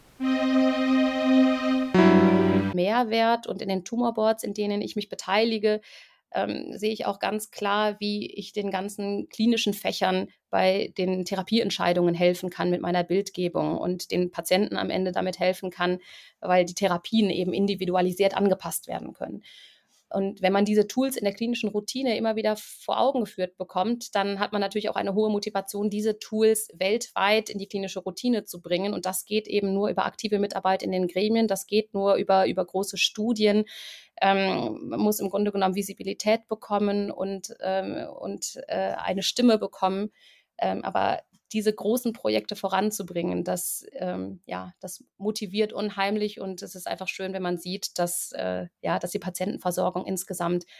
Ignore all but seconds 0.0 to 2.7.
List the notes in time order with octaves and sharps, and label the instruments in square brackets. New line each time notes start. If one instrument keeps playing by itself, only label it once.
[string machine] C4 D#5
[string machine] G2 G3 [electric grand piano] F#3 E4